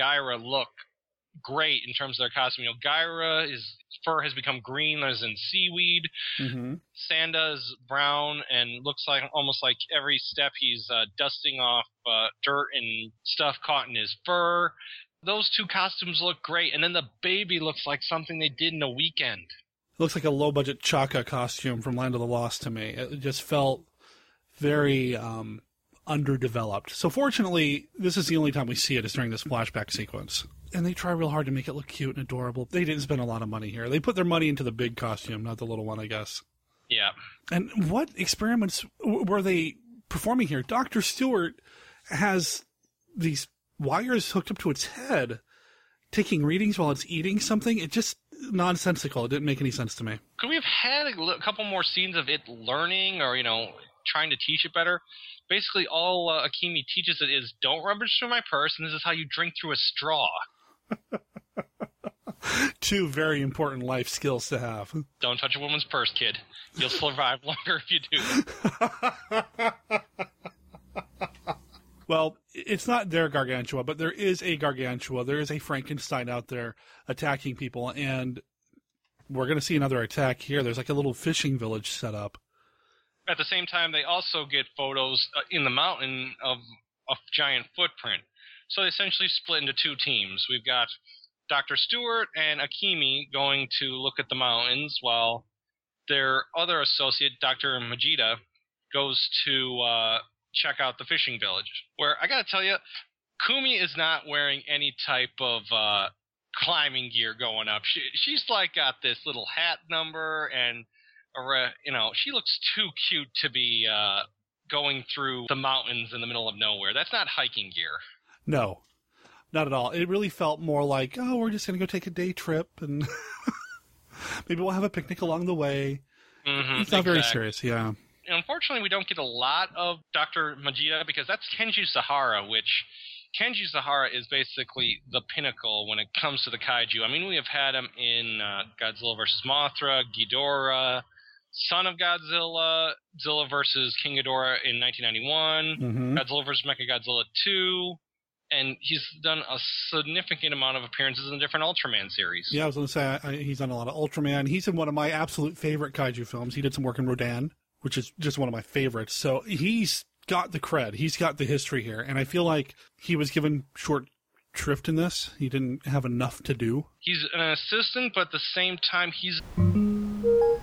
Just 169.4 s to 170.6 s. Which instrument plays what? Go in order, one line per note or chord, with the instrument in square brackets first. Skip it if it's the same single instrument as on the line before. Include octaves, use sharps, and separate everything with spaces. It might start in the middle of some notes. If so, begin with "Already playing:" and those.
[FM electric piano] G2 F3
G#3
[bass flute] A#4
[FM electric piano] G#5